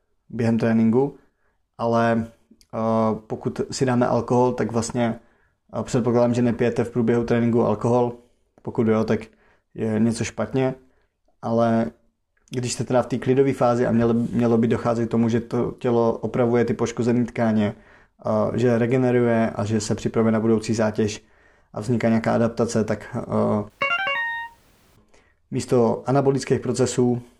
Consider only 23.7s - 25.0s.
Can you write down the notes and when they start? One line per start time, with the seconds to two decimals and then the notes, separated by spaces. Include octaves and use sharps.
23.82 C#5
23.90 F5
23.99 G5
24.07 C#5
24.15 A#5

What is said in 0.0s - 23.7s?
během tréninku, ale uh, pokud si dáme alkohol, tak vlastně uh, předpokládám, že nepijete v průběhu tréninku alkohol. Pokud jo, tak je něco špatně, ale když jste teda v té klidové fázi a mělo, mělo by docházet k tomu, že to tělo opravuje ty poškozené tkáně, že regeneruje a že se připravuje na budoucí zátěž a vzniká nějaká adaptace, tak